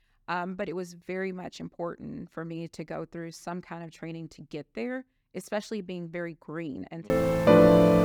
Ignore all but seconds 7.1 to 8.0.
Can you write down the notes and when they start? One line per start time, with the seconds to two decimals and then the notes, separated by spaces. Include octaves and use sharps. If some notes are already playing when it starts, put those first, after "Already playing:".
Already playing: A2 E3 A3 C4 A4 C5
7.47 A2 F3 A3 D4 F4 B4 D5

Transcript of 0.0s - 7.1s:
Um, but it was very much important for me to go through some kind of training to get there, especially being very green in Mhm.